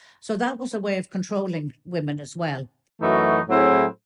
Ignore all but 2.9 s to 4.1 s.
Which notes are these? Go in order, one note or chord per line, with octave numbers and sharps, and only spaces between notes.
F#2 E3 A3 D#4 F#4
A2 F#3 C4 E4 G#4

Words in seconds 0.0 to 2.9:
So that was a way of controlling women as well,